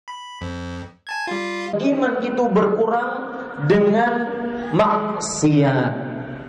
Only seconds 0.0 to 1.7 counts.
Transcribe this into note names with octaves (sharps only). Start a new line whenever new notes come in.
B5
F2
G#5 A5 G#6
G3 F4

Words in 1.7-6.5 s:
iman itu berkurang dengan maksiat.